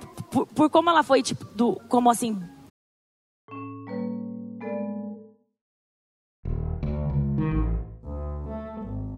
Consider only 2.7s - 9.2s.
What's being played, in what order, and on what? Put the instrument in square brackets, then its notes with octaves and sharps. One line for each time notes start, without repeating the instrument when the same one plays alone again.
[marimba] A2 C#4
G3 A#3 B4 C#5
G#3 B3 A4 A#4 D5
[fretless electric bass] D#1
D2
C#2
D#3
A1
[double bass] D2
A3
G#1